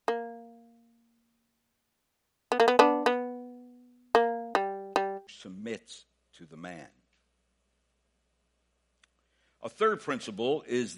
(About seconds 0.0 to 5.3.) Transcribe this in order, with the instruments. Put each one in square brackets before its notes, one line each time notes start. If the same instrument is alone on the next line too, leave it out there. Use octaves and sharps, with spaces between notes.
[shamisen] A#3
B3
A#3
B3
B3 D4
B3
A#3
G3
G3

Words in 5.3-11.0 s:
submits to the man. A third principle is